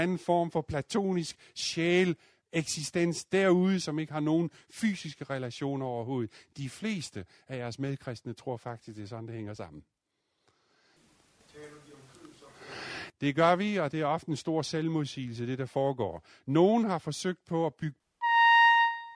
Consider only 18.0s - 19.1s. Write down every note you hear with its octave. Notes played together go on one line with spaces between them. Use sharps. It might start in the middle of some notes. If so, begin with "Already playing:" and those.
A#5